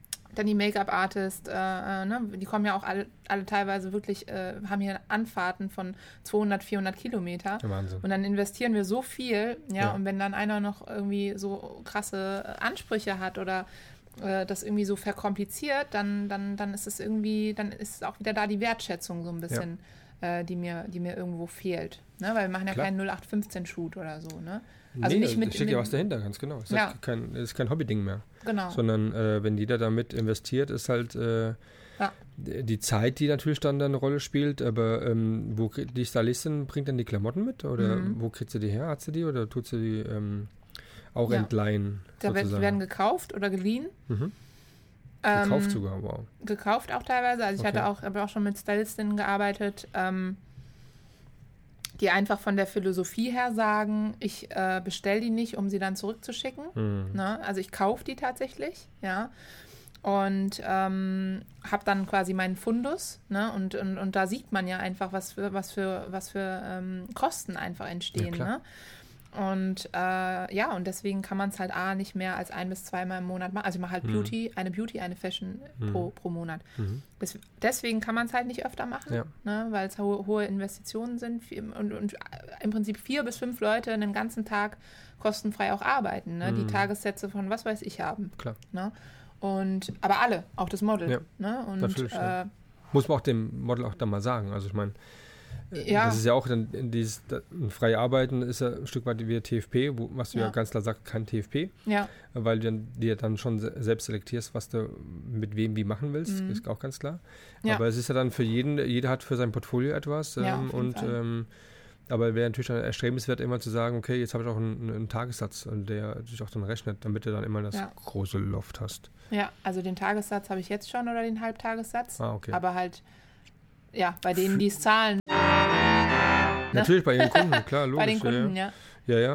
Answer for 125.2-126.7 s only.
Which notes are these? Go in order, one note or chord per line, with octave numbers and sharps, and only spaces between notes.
F2 D3 G3 A#5
E2 E3 A3 A#5
E2 C3 G3 A5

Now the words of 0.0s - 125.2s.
Dann die Make-up-Artist, äh, äh, ne? die kommen ja auch alle, alle teilweise wirklich, äh, haben hier Anfahrten von 200, 400 Kilometer. Wahnsinn. Und dann investieren wir so viel, ja, ja, und wenn dann einer noch irgendwie so krasse Ansprüche hat oder äh, das irgendwie so verkompliziert, dann, dann, dann ist es irgendwie, dann ist auch wieder da die Wertschätzung so ein bisschen. Ja äh, die, mir, die mir irgendwo fehlt. Ne? Weil wir machen ja Klar. keinen 0815-Shoot oder so. Ne? Also nee, nicht mit. steckt ja was dahinter, ganz genau. Es ja. kein, ist kein Hobby-Ding mehr. Genau. Sondern äh, wenn jeder damit investiert, ist halt äh, ja. die Zeit, die natürlich dann, dann eine Rolle spielt. Aber ähm, wo die Stylistin bringt dann die Klamotten mit? Oder mhm. wo kriegt sie die her? Hat sie die oder tut sie die ähm, auch ja. entleihen? Da sozusagen? werden gekauft oder geliehen. Mhm. Gekauft ähm, sogar, wow. Gekauft auch teilweise. Also ich okay. hatte auch, habe auch schon mit Stylistinnen gearbeitet, ähm, die einfach von der Philosophie her sagen, ich äh, bestelle die nicht, um sie dann zurückzuschicken. Mhm. Ne? Also ich kaufe die tatsächlich, ja. Und ähm, habe dann quasi meinen Fundus, ne? Und, und, und da sieht man ja einfach, was für, was für, was für ähm, Kosten einfach entstehen. Ja, ne? Und äh, ja, und deswegen kann man es halt A nicht mehr als ein bis zweimal im Monat machen. Also ich mache halt mhm. Beauty, eine Beauty, eine Fashion mhm. pro, pro Monat. Mhm. Das, deswegen kann man es halt nicht öfter machen, ja. ne, weil es ho hohe Investitionen sind und, und, im Prinzip vier bis fünf Leute einen ganzen Tag kostenfrei auch arbeiten, ne, die mhm. Tagessätze von was weiß ich haben. Klar. Ne? Und, aber alle, auch das Model. Ja, ne? Und, äh, Muss man auch dem Model auch dann mal sagen. Also ich meine, ja. Das ist ja auch dann dieses freie Arbeiten ist ja ein Stück weit wie TFP, wo, was du ja. ja ganz klar sagst, kein TFP. Ja. Weil du dann, dir dann schon selbst selektierst, was du mit wem wie machen willst, mhm. ist auch ganz klar. Ja. Aber es ist ja dann für jeden, jeder hat für sein Portfolio etwas. Ähm, ja, und ähm, aber wäre natürlich dann erstrebenswert, immer zu sagen, okay, jetzt habe ich auch einen, einen, Tagessatz, der sich auch dann rechnet, damit du dann immer das ja. große Loft hast. Ja, also den Tagessatz habe ich jetzt schon oder den Halbtagessatz. Ah, okay. Aber halt ja, bei denen, die es zahlen.